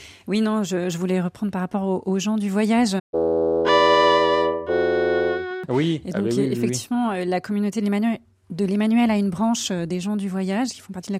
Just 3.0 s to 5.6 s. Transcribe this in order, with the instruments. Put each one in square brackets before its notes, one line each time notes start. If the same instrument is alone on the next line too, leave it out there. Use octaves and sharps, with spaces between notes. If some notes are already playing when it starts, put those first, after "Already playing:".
[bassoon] E2
[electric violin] D5 B5
[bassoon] F2 [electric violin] F#4